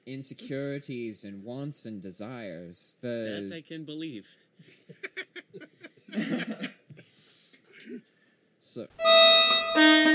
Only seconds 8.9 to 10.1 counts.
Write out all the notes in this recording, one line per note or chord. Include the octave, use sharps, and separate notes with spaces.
E5 D#6
D#4